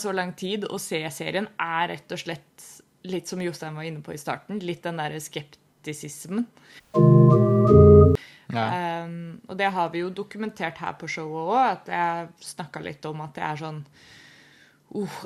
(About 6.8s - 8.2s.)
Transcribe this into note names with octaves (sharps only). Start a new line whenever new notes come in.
C3 D#3 G#3 F4
A#2 G#3 G4
F2 D3 G#3 G#4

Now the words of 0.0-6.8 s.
så lang tid å se serien, er rett og slett litt som Jostein var inne på i starten, litt den derre skeptisismen.